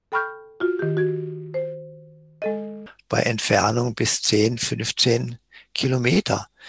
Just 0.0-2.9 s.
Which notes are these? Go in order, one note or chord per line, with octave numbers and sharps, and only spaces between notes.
A4 G5 B5 C#6 F6 G6
F4 F#4
D#3 G4
F#4 G#6
C5
G#3 A4 D#5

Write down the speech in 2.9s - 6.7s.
bei Entfernung bis 10, 15 Kilometer